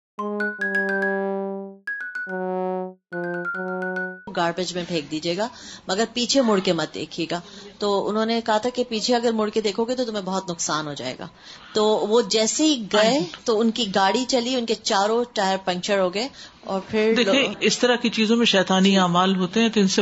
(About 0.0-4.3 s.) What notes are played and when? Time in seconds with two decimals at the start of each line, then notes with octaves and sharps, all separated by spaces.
0.19 G#3 C6
0.40 F#6
0.60 G3 G#6
0.75 G#6
0.89 G6
1.02 G#6
1.87 G#6
2.01 F#6
2.15 F#6
2.28 F#3 F#6
3.13 F3 F#6
3.24 G6
3.34 F#6
3.45 F6
3.55 F#3 F#6
3.68 F6
3.82 F#6
3.96 F#6